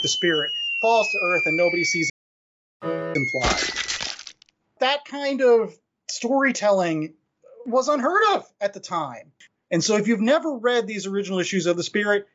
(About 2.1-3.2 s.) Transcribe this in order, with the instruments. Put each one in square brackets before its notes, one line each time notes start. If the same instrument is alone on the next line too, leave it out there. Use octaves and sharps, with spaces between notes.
[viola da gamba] E3 [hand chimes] G#4 C#5 D#6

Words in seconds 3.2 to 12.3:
him fly. That kind of storytelling was unheard of at the time. And so if you've never read these original issues of The Spirit,